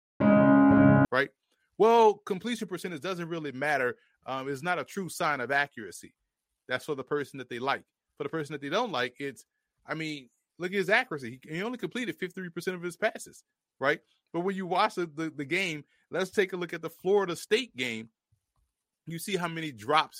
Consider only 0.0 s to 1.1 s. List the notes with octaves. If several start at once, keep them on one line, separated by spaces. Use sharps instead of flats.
C#3 G#3 C#4
C#3 G#3 C#4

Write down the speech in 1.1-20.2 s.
right? Well, completion percentage doesn't really matter. Um, it's not a true sign of accuracy. That's for the person that they like. For the person that they don't like, it's, I mean, look at his accuracy. He, he only completed 53% of his passes, right? But when you watch the, the, the game, let's take a look at the Florida State game. You see how many drops